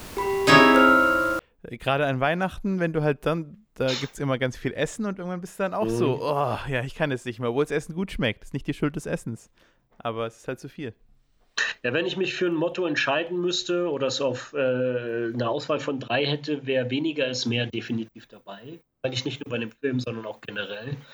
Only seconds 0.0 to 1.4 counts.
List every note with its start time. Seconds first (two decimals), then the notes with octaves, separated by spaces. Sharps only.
0.17 G4 B5
0.47 C4 D#4 E4 G#4 C#5
0.75 C5 F6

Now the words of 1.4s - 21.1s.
äh, gerade an Weihnachten, wenn du halt dann, da gibt es immer ganz viel Essen und irgendwann bist du dann auch mhm. so, oh, ja, ich kann es nicht mehr, obwohl das Essen gut schmeckt. Das ist nicht die Schuld des Essens. Aber es ist halt zu viel. Ja, wenn ich mich für ein Motto entscheiden müsste oder es auf äh, eine Auswahl von drei hätte, wäre weniger ist mehr definitiv dabei. Eigentlich nicht nur bei dem Film, sondern auch generell.